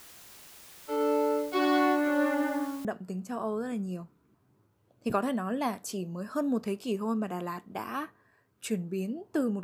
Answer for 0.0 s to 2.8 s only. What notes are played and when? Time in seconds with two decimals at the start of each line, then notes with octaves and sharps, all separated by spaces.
0.89 D4 A4
1.53 D4 F#4
2.05 C#4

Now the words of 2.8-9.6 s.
đậm tính châu Âu rất là nhiều. Thì có thể nói là chỉ mới hơn một thế kỷ thôi mà Đà Lạt đã chuyển biến từ một